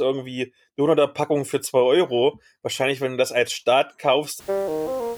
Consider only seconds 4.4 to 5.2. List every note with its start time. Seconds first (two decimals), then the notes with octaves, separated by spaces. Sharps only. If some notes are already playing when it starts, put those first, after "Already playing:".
4.48 G3
4.68 D#3
4.87 C4
5.00 A#3